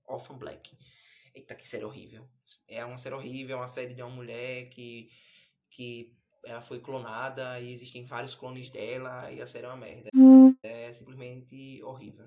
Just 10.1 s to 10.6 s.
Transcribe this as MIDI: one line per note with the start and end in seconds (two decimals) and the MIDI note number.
10.15 10.46 60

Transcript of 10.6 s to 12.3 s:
É simplesmente horrível.